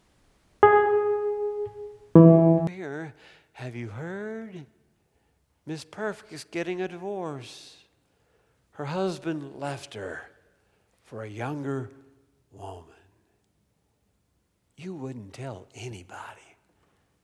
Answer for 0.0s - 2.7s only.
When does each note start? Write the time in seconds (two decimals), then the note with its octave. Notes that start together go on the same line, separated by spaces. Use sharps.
0.63 G#4
2.15 E3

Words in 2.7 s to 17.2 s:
ear, have you heard? Miss Perfect is getting a divorce. Her husband left her for a younger woman. You wouldn't tell anybody.